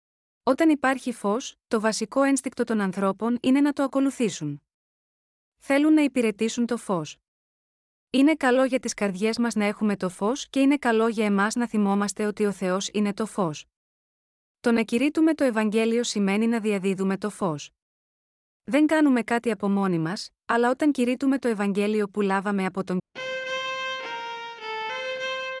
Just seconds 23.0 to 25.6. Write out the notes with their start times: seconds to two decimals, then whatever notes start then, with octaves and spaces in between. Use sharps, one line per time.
23.16 C5
23.45 C5
24.02 A#4
24.61 A4
24.90 C5
25.19 C5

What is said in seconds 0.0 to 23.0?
Όταν υπάρχει φως, το βασικό ένστικτο των ανθρώπων είναι να το ακολουθήσουν. Θέλουν να υπηρετήσουν το φως. Είναι καλό για τις καρδιές μας να έχουμε το φως και είναι καλό για εμάς να θυμόμαστε ότι ο Θεός είναι το φως. Το να κηρύττουμε το Ευαγγέλιο σημαίνει να διαδίδουμε το φως. Δεν κάνουμε κάτι από μόνοι μας, αλλά όταν κηρύττουμε το Ευαγγέλιο που λάβαμε από τον